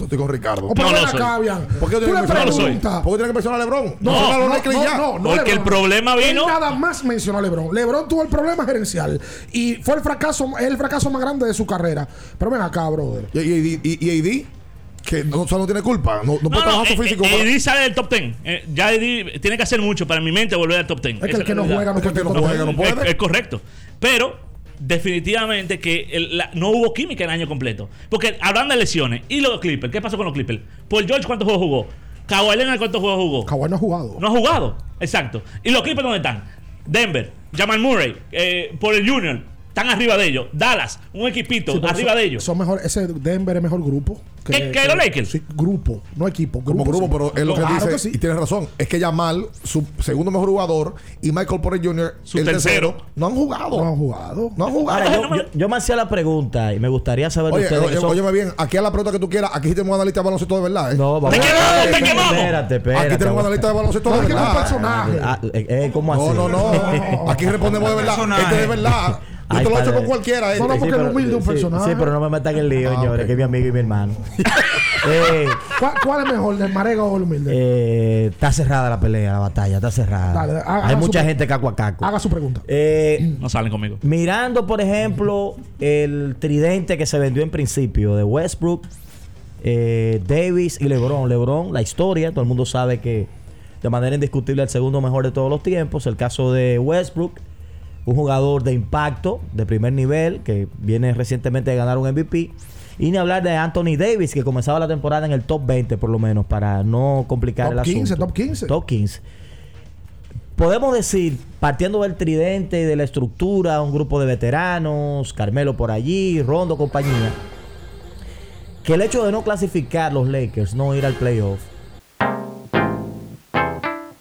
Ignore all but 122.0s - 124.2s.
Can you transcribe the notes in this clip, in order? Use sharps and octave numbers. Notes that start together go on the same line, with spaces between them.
C3 G3 G#3 A#3
A1 C3 G#3 F4 G5
E2 C3 G#4 A4 C5
D4 E4